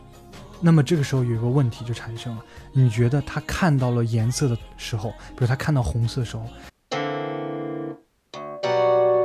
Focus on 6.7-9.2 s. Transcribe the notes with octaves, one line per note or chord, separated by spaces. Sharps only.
D3 E3 A#3 C4
D2
B2 F#3 G3 F#4 D5 F#5